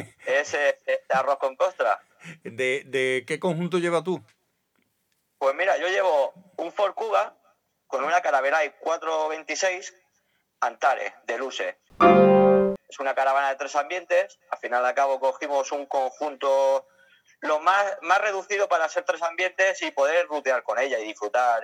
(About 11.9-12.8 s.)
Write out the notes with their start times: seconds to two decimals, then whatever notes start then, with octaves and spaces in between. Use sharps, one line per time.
12.01 D2 G3 F4 C5 D6